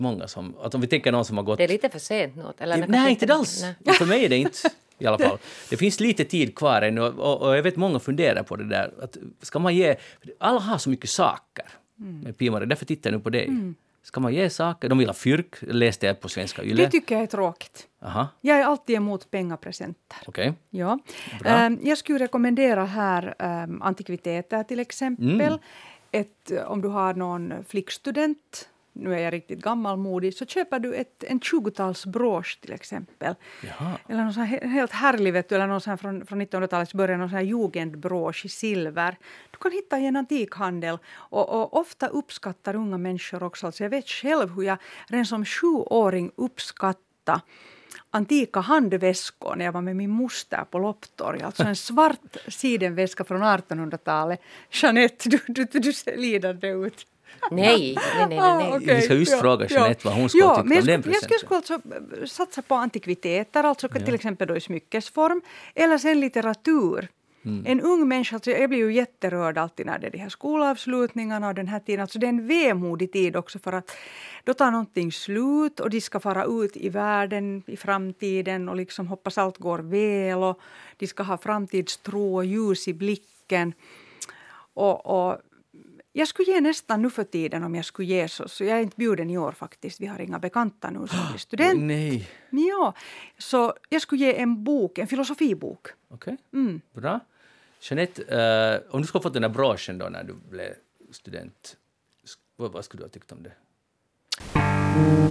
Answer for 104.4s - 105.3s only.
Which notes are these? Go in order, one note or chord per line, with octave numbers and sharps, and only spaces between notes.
G2 D3
D#3